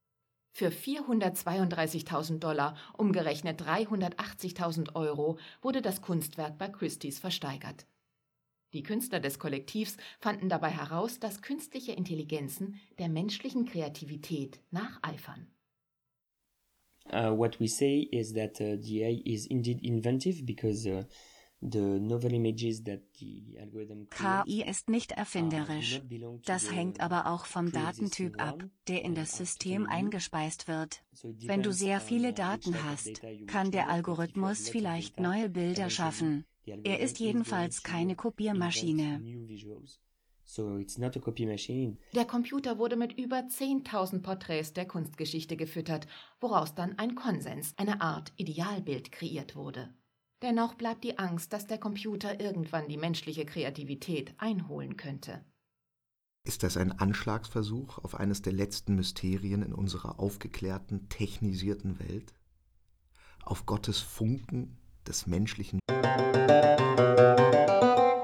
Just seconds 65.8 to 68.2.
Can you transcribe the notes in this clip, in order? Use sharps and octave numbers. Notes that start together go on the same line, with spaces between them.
C3
C3
C3
C3
D3
D3
C3
B2
B2
C3
D3
G3
B3
C4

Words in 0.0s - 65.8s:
Für 432.000 Dollar, umgerechnet 380.000 Euro, wurde das Kunstwerk bei Christie's versteigert. Die Künstler des Kollektivs fanden dabei heraus, dass künstliche Intelligenzen der menschlichen Kreativität nacheifern. Uh, what we say is that uh, the AI is indeed inventive because uh, the novel images that the algorithm KI ist nicht erfinderisch. Das hängt aber auch vom Datentyp ab, der in das System eingespeist wird. Wenn du sehr viele Daten hast, kann der Algorithmus vielleicht neue Bilder schaffen. Er ist jedenfalls keine Kopiermaschine. Der Computer wurde mit über 10.000 Porträts der Kunstgeschichte gefüttert, woraus dann ein Konsens, eine Art Idealbild kreiert wurde. Dennoch bleibt die Angst, dass der Computer irgendwann die menschliche Kreativität einholen könnte. Ist das ein Anschlagsversuch auf eines der letzten Mysterien in unserer aufgeklärten, technisierten Welt? Auf Gottes Funken des menschlichen